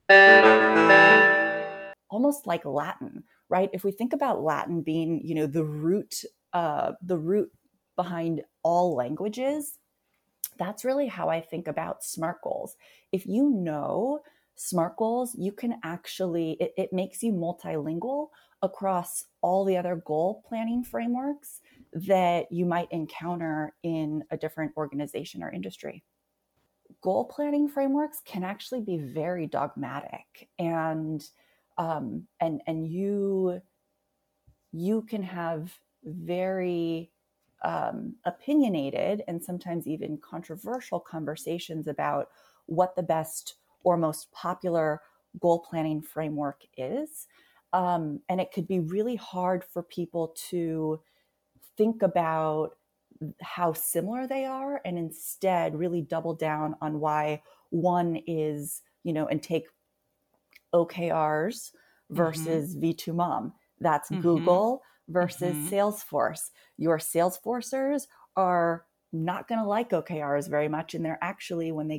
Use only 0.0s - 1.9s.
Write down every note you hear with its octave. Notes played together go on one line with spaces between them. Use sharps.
G3
A2
A2
A2
E3
G3
A2